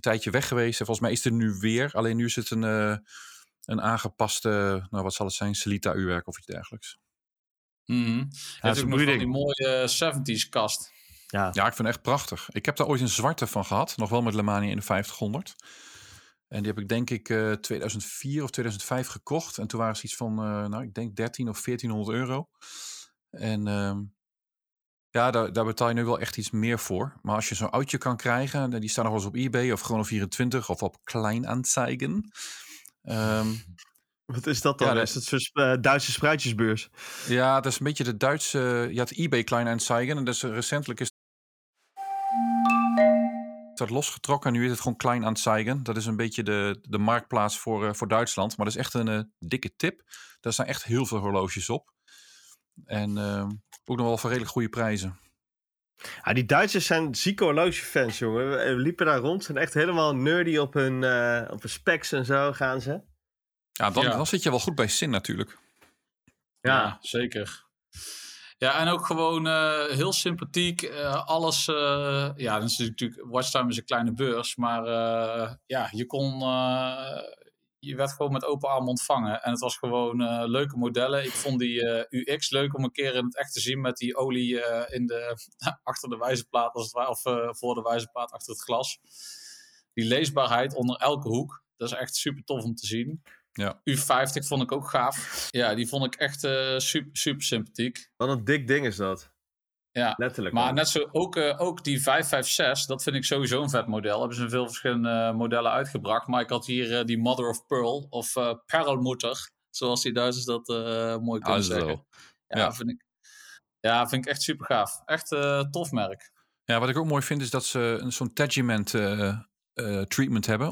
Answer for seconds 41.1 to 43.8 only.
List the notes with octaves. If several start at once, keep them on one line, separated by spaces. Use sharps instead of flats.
G5
A#3
D6 E7
D#5 C7